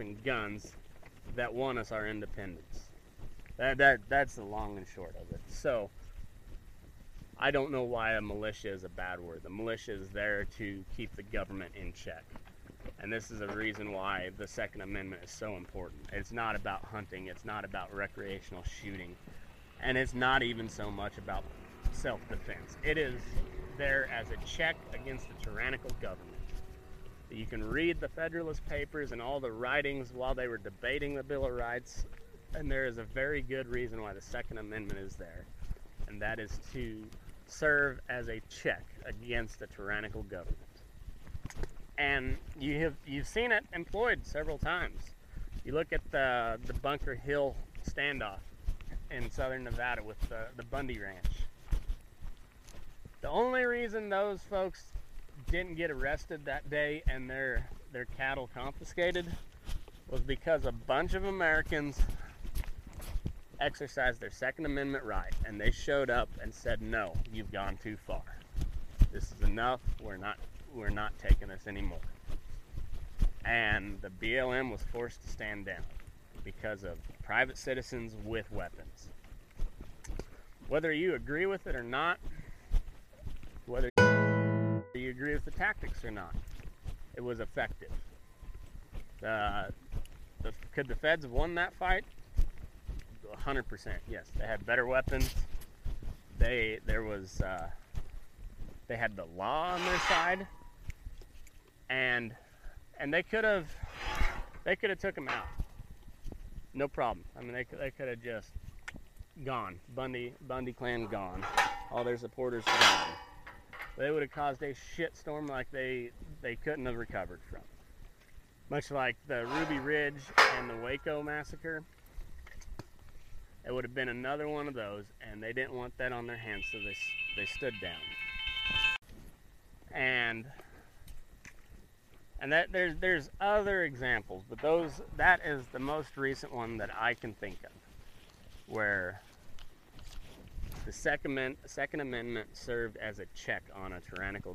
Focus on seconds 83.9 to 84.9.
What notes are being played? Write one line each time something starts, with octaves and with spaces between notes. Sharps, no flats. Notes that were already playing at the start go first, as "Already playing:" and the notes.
A2 E3 G#3 B4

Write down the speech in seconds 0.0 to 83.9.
and guns that won us our independence. That, that that's the long and short of it. So I don't know why a militia is a bad word. The militia is there to keep the government in check. And this is a reason why the Second Amendment is so important. It's not about hunting, it's not about recreational shooting and it's not even so much about self defense. It is there as a check against the tyrannical government. You can read the Federalist Papers and all the writings while they were debating the Bill of Rights, and there is a very good reason why the Second Amendment is there, and that is to serve as a check against the tyrannical government. And you have you've seen it employed several times. You look at the the Bunkerville standoff in southern Nevada with the, the Bundy Ranch. The only reason those folks didn't get arrested that day and their their cattle confiscated was because a bunch of Americans exercised their Second Amendment right and they showed up and said, "No, you've gone too far. This is enough. We're not we're not taking this anymore." And the BLM was forced to stand down because of private citizens with weapons. Whether you agree with it or not, whether